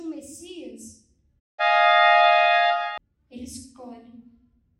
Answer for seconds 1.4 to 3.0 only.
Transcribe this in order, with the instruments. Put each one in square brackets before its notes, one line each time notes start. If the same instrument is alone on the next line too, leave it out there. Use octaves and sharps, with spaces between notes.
[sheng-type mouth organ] D#5 F5 G#5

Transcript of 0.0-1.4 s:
um Messias,